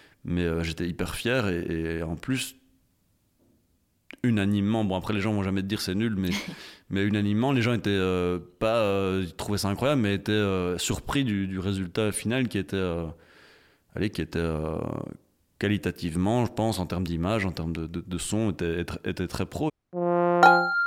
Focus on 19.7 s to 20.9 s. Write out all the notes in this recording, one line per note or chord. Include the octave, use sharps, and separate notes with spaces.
F3
G5 G#5 F6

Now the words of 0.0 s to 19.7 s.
mais euh, j'étais hyper fier et, en plus unanimement, bon après les gens vont jamais te dire c'est nul, mais mais unanimement les gens étaient euh, pas, ils trouvaient ça incroyable, mais étaient surpris du, du, résultat final qui était, allez, qui était qualitativement, je pense, en termes d'image, en termes de, de, son, était, était, très pro.